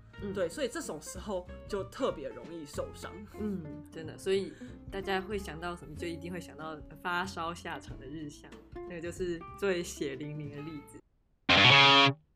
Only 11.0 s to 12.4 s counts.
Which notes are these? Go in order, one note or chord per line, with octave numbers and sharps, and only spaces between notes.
F2
G2
B2
C#3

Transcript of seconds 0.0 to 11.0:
嗯，对，所以这种时候就特别容易受伤。嗯， 真的，所以大家会想到什么，就一定会想到发烧下场的日向，那个就是最血淋淋的例子。